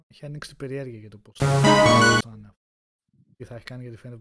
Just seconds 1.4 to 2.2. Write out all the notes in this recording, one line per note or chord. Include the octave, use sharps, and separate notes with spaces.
C#3
G#3 D#4 B5
A#2 C#6
F#6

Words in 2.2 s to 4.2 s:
θα είναι τι θα έχει κάνει γιατί φαίνεται